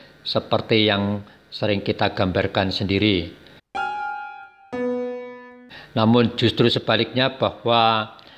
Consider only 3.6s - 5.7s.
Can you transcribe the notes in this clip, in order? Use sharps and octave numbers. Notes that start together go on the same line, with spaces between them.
G5 G#5 F6
B3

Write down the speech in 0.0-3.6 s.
seperti yang sering kita gambarkan sendiri.